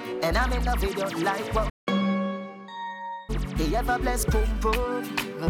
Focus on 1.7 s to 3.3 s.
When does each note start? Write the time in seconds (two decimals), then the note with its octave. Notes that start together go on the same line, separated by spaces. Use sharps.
1.88 G3 C#5
2.68 A#5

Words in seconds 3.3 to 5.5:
The ever blessed boom boom.